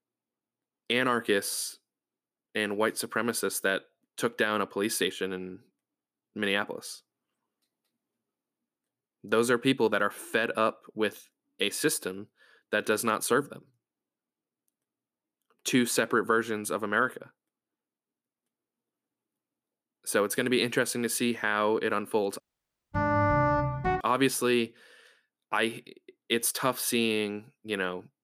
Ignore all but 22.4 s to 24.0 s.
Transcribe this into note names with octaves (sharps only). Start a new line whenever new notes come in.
F2 G#2 D4
D2 C3
C3
D4 F#4